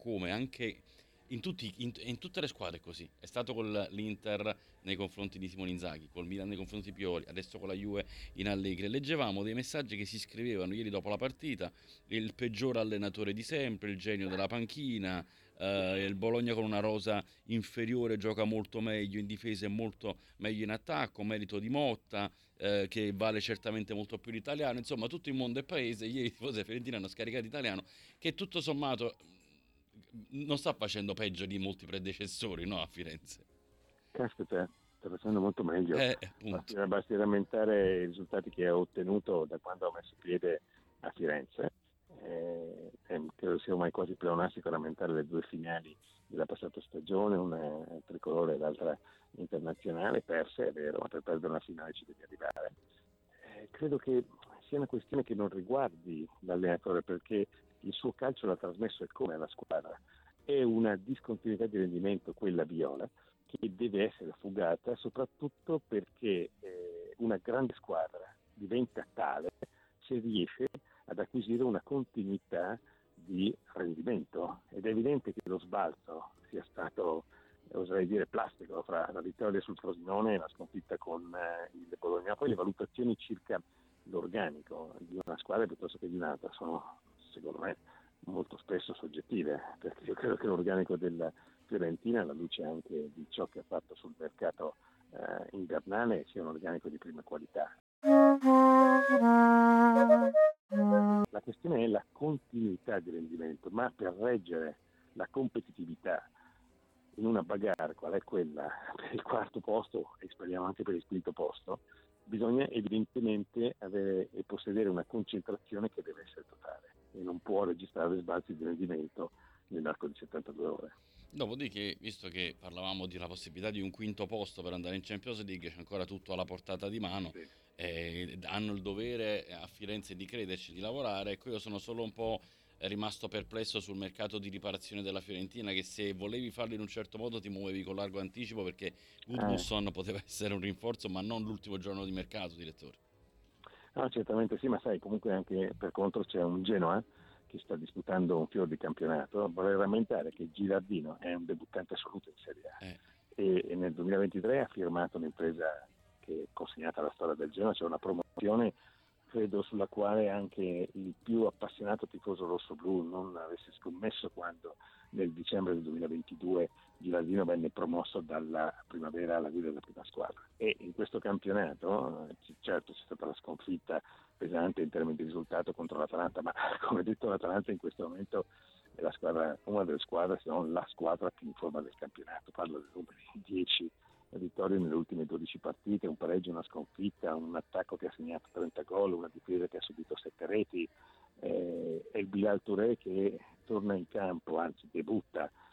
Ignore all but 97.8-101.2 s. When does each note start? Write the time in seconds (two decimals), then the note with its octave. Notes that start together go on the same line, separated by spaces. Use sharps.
98.04 C#4 D#5
98.43 C4
98.81 C#5
99.09 C4
99.19 A#3
99.95 C#5
100.08 D#5
100.21 C#5
100.33 D#5
100.71 G#3 C#5
100.91 C5
101.09 G#4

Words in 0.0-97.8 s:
come anche in, tutti, in, in, tutte le squadre è così. È stato con l'Inter nei confronti di Simone Inzaghi, col Milan nei confronti di Pioli, adesso con la Juve in Allegri. Leggevamo dei messaggi che si scrivevano ieri dopo la partita, il peggior allenatore di sempre, il genio della panchina, eh, il Bologna con una rosa inferiore gioca molto meglio in difesa e molto meglio in attacco, merito di Motta, eh, che vale certamente molto più l'italiano. Insomma, tutto il mondo è paese. Ieri i tifosi Fiorentina hanno scaricato italiano, che tutto sommato non sta facendo peggio di molti predecessori no, a Firenze. Caspita, sta facendo molto meglio. Eh, basti, basti rammentare i risultati che ha ottenuto da quando ha messo piede a Firenze. Eh, eh, credo sia ormai quasi pleonastico rammentare le due finali della passata stagione, una tricolore e l'altra internazionale, perse, è vero, ma per perdere una finale ci devi arrivare. Eh, credo che sia una questione che non riguardi l'allenatore perché il suo calcio l'ha trasmesso e come alla squadra. È una discontinuità di rendimento quella viola che deve essere fugata soprattutto perché eh, una grande squadra diventa tale se riesce ad acquisire una continuità di rendimento ed è evidente che lo sbalzo sia stato oserei dire plastico fra la vittoria sul Frosinone e la sconfitta con eh, il Bologna poi le valutazioni circa l'organico di una squadra piuttosto che di un'altra sono secondo molto spesso soggettive, perché io credo che l'organico della Fiorentina, alla luce anche di ciò che ha fatto sul mercato eh, invernale, sia un organico di prima qualità.